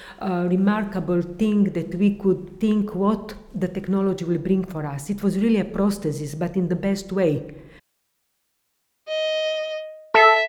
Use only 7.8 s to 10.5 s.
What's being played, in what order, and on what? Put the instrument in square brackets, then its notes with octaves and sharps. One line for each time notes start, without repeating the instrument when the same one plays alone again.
[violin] D#5
[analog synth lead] A4 [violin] E5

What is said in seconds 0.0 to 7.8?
remarkable thing that we could think what the technology will bring for us. It was really a prosthesis, but in the best way,